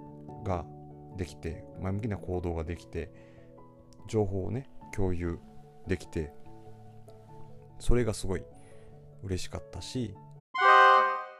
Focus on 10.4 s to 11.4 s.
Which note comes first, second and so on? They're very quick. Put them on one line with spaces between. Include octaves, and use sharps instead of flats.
C6 F#5 G4 C5 D#5